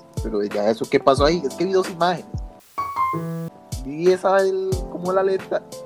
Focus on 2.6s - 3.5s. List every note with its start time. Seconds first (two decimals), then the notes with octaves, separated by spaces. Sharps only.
2.78 C#6
2.96 C6
3.13 E3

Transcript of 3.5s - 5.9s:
Vi esa del, como la letra